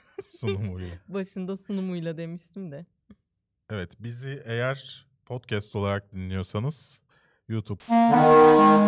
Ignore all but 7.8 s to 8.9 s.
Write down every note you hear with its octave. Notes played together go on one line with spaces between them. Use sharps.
A#3
D3
D#3 B3
B3
G#3